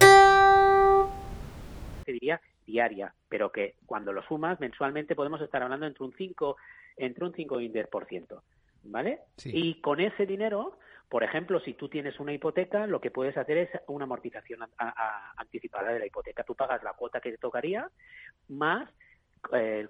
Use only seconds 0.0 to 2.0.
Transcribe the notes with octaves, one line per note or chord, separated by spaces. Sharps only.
G4